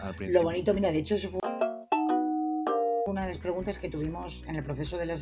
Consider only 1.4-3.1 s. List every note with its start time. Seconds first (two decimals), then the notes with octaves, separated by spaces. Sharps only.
1.43 G#3 A#3 C4
1.61 F#3 A#3 E5
1.92 D#4 E5 F#5 A5 A#5
2.09 B3 F#4 B4
2.67 D3 G4 A#4 C5 F5